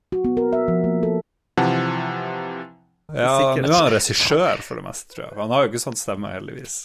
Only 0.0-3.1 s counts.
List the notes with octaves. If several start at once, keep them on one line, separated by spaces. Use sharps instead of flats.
F#4
B3
A#4
E5
F3
A#3
A4
C3 E3 F3 F#5 A5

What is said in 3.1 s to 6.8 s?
Ja, nå er han regissør for det meste, tror jeg. Han har jo ikke sånn stemme, heldigvis.